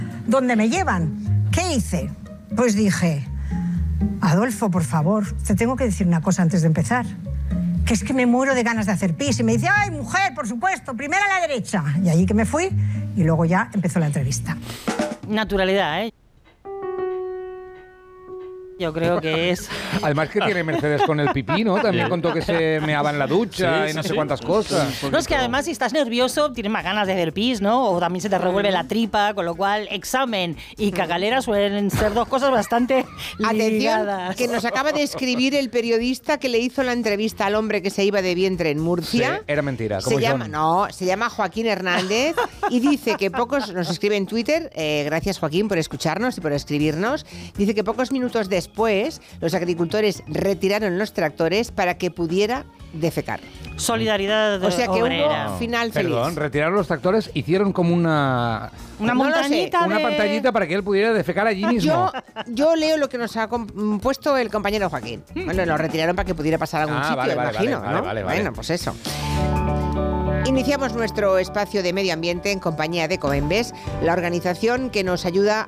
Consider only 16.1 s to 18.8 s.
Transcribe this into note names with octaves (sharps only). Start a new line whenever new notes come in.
G4
F#4
F#4
F#4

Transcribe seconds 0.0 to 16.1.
¿dónde me llevan? ¿Qué hice? Pues dije, Adolfo, por favor, te tengo que decir una cosa antes de empezar. Que es que me muero de ganas de hacer pis. Y me dice, ay, mujer, por supuesto, primero a la derecha. Y allí que me fui y luego ya empezó la entrevista. Naturalidad, ¿eh?